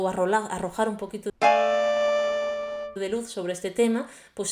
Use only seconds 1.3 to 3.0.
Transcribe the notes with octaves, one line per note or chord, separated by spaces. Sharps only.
A3 D5 F5 G#5